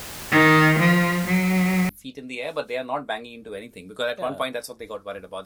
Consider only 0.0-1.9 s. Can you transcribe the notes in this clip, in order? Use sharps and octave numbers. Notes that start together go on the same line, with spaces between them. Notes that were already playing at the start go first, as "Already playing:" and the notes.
D#3
F3
F#3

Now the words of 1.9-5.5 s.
feet in the air, but they are not banging into anything because at one point that's what they got worried about.